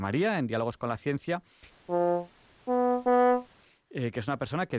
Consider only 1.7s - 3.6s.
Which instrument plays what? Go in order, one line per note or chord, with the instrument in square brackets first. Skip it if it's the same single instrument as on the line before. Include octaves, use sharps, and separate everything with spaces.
[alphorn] F3
B3
B3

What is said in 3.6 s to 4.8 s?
eh, que es una persona que